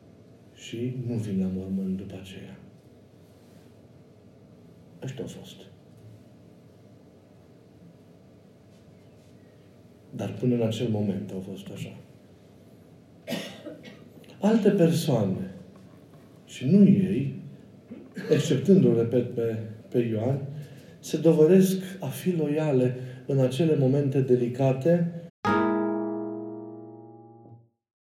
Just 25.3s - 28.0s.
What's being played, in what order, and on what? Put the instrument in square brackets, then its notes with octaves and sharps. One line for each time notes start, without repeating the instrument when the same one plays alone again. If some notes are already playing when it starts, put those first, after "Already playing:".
[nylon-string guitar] A#2 G#3 E4 [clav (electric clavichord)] G#4 A#4